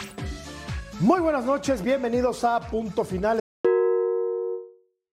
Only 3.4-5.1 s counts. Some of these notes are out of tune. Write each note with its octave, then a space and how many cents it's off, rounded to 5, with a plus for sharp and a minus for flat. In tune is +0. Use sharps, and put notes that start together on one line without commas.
F#4 +0 A#4 +0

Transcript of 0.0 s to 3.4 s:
Muy buenas noches, bienvenidos a Punto Final.